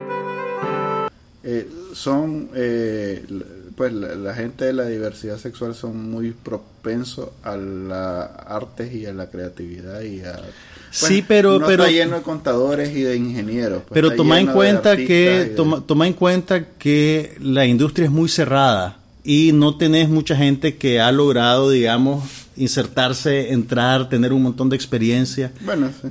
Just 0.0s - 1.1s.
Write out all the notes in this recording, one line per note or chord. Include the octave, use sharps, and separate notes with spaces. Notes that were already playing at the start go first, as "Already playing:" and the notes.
Already playing: D3 G3 C4
B4
B4
C5
B4
G4
D3 G3 C4 A4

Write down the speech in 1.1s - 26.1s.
eh, son... eh, pues la, la gente de la diversidad sexual son muy propensos a las artes y a la creatividad y a... pues, Sí, pero- no pero- está lleno de contadores y de ingenieros. pues, pero toma en cuenta que de- toma, toma en cuenta que la industria es muy cerrada y no tenés mucha gente que ha logrado, digamos, insertarse, entrar, tener un montón de experiencia. Bueno, sí.